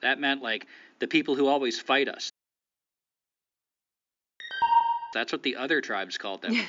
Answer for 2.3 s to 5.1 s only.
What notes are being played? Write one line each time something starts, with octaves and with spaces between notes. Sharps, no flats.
A#6
G6
A#5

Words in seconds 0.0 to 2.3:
That meant like the people who always fight us.